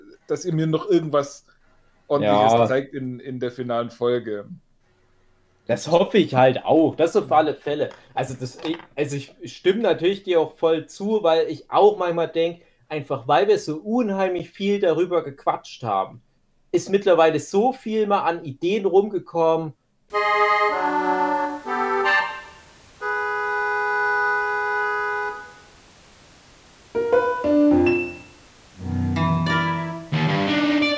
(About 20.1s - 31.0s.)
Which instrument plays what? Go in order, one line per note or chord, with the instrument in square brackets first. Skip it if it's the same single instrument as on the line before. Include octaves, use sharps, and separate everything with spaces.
[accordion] G#4 D#5 C6
F#3 D4
B3 G4 A4
D5 G5 A5 A#5 C6
[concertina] G#4 B4
[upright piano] A#4
B4
D4
F2
E7
[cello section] F#2 B2 D#3
[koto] E3
[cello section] E4 [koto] A#4 D5
[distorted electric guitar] D#2
G2
D4 D#4
D5